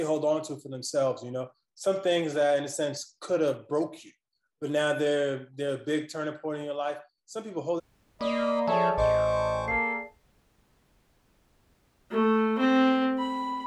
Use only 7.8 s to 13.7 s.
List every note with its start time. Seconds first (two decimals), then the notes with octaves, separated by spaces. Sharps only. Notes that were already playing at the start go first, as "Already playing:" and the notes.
8.21 A#3 D5 D#5 B5
8.67 F3 G#4 A4 C#5 E5 A5
8.98 A1 C5 D#5 C#6 D6
9.68 A#3 A4 C7
12.11 A3
12.58 C4
13.19 B5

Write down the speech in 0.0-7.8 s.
hold on to for themselves. You know, some things that in a sense could have broke you, but now they're they're a big turning point in your life. Some people hold